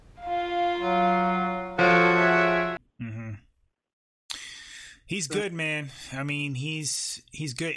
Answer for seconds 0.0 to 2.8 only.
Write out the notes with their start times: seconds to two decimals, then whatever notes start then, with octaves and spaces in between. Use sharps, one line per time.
0.22 F4 F5
0.80 F#3
1.79 F3 F4 F#4 A4 C#5
2.15 G#4 E5